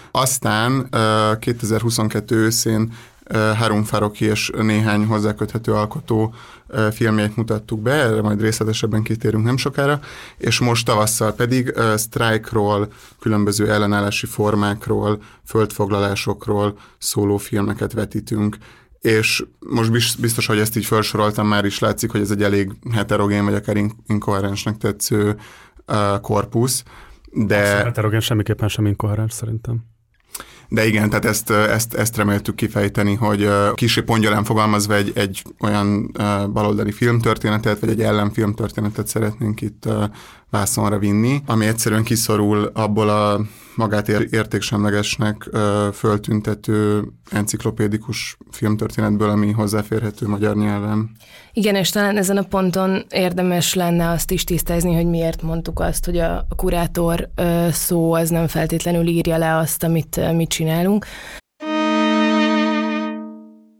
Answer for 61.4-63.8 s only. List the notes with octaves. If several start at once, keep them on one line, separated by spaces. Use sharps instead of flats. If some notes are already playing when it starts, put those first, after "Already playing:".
A3 D#4